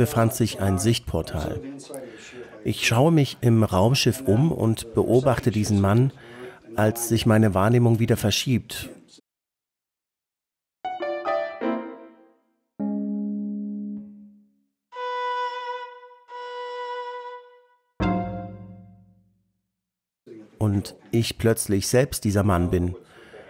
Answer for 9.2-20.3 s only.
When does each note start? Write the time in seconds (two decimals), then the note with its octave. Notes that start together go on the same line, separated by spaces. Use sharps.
10.85 F#5
11.00 F4 D5
11.25 D5 E5 G5 D#6
11.61 A#3 C4 E4
12.80 G#3 C#4
14.95 B4
16.32 B4
18.00 A#1 G#2 F#3 C5 F5